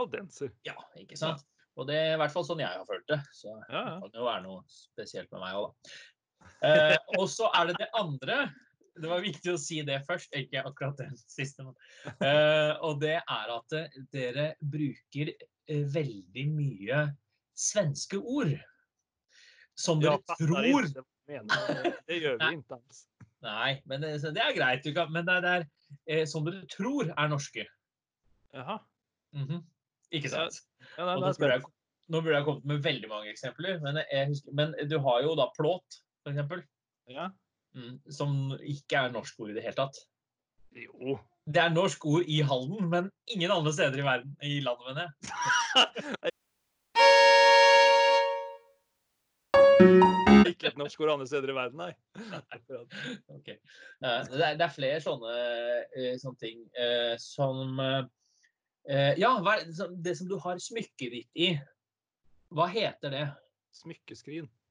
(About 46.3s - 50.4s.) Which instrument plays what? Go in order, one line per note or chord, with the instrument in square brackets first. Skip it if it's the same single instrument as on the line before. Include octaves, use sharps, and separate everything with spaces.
[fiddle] A#4 C#5
[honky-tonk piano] C#5
F#3
A#5
C#2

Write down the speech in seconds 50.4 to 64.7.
er ikke et norsk ord andre steder i verden, nei. okay. Ok. Eh, Det er, det er flere sånne, eh, sånne ting eh, som Ja, hva er det som- du har smykket ditt i, hva heter det? Smykkeskrin.